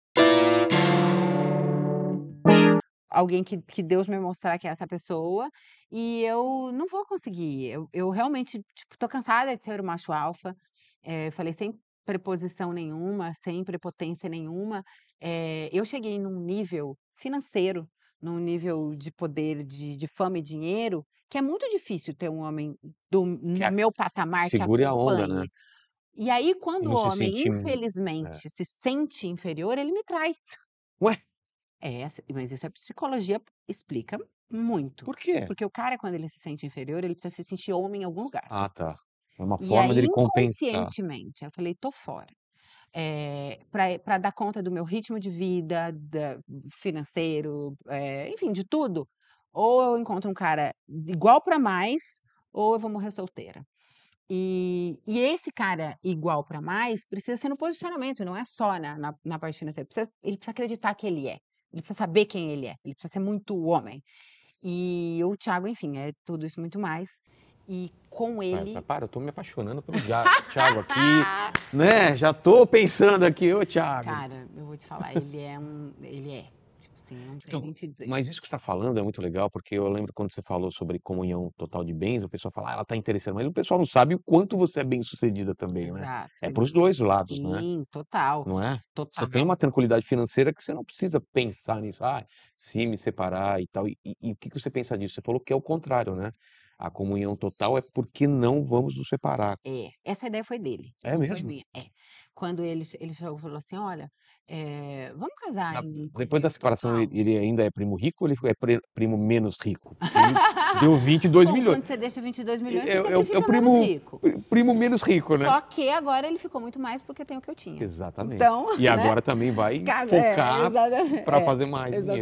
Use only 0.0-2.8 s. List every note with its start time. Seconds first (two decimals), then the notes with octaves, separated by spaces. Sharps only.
0.17 E4 F4 B4 D5
0.72 D3 F#3 F4
2.45 E3 G#3 D4 G#4 A#4